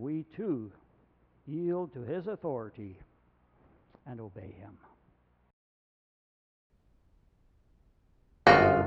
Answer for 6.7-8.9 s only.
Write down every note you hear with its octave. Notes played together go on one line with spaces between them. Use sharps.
G1 F#2 F4 F#4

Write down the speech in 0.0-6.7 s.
we too yield to his authority and obey him.